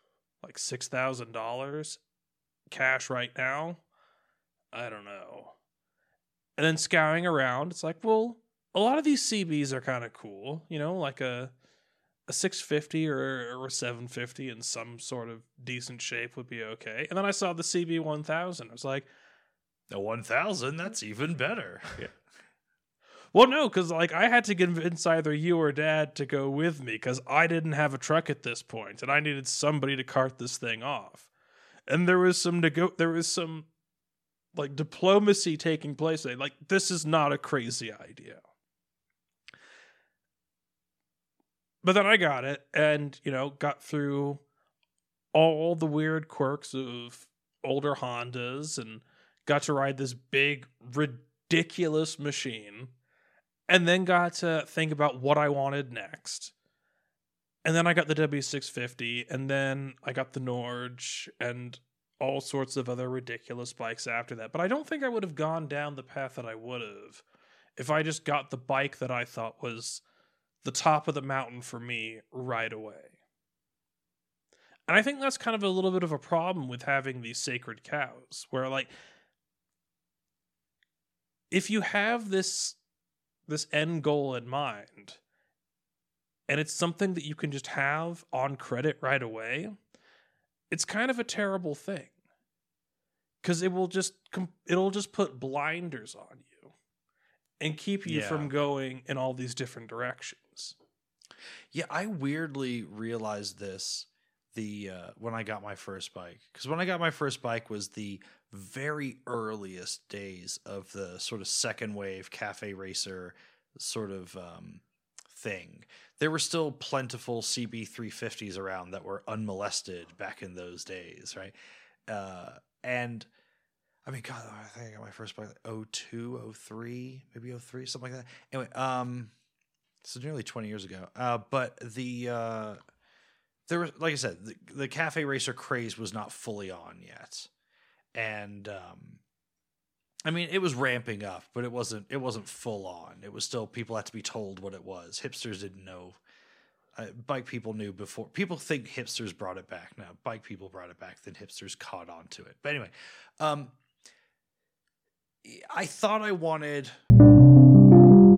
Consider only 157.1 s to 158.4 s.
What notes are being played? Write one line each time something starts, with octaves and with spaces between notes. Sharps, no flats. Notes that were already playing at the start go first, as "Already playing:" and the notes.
Already playing: C2 A#2 G3
D4
C3
C4
G3
F4
G3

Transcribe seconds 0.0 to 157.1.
like $6,000 cash right now. I don't know. And then scouring around, it's like, well, a lot of these CBs are kind of cool, you know, like a a 650 or, or a 750 in some sort of decent shape would be okay. And then I saw the CB 1000. I was like, A 1000, that's even better. Yeah. well, no, because like I had to convince either you or dad to go with me because I didn't have a truck at this point and I needed somebody to cart this thing off. And there was some nego- there was some like diplomacy taking place. there. Like this is not a crazy idea. But then I got it and, you know, got through all the weird quirks of older Hondas and got to ride this big, ridiculous machine. And then got to think about what I wanted next. And then I got the W650, and then I got the Norge, and all sorts of other ridiculous bikes after that. But I don't think I would have gone down the path that I would have if I just got the bike that I thought was the top of the mountain for me right away. And I think that's kind of a little bit of a problem with having these sacred cows, where like if you have this this end goal in mind and it's something that you can just have on credit right away, it's kind of a terrible thing. Cuz it will just it'll just put blinders on you and keep you Yeah. from going in all these different directions. Yeah, I weirdly realized this the uh, when I got my first bike because when I got my first bike was the very earliest days of the sort of second wave cafe racer sort of um, thing. There were still plentiful CB 350s around that were unmolested back in those days, right? Uh, and I mean, God, I think I got my first bike like 02, 03, maybe 03, something like that. Anyway, um, so nearly 20 years ago. Uh, but the uh, there was, like I said, the, the cafe racer craze was not fully on yet, and um, I mean, it was ramping up, but it wasn't. It wasn't full on. It was still people had to be told what it was. Hipsters didn't know. Uh, bike people knew before. People think hipsters brought it back. Now, bike people brought it back. Then hipsters caught on to it. But anyway, um, I thought I wanted